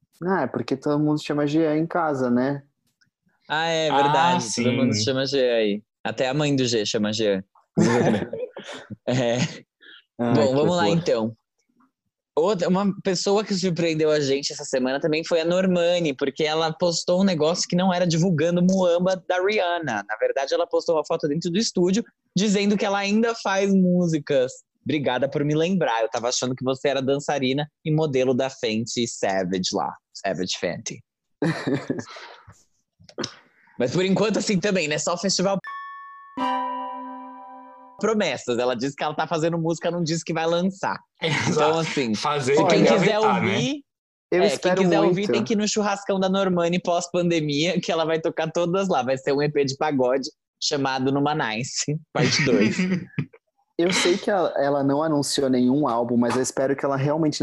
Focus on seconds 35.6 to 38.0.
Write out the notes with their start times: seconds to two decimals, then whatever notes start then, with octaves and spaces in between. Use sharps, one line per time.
35.64 C#6 A6
36.37 C4 D5 G5 A#5 B5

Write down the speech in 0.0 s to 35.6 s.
Ah, é porque todo mundo chama Jean em casa, né? Ah, é Ah, verdade. sim. Todo mundo se chama G aí. Até a mãe do G chama G. é. Bom, vamos lá então. Outra, uma pessoa que surpreendeu a gente essa semana também foi a Normani, porque ela postou um negócio que não era divulgando Muamba da Rihanna. Na verdade, ela postou uma foto dentro do estúdio dizendo que ela ainda faz músicas. Obrigada por me lembrar. Eu tava achando que você era dançarina e modelo da Fenty Savage lá. Savage Fenty. Mas por enquanto, assim, também, né? Só o Festival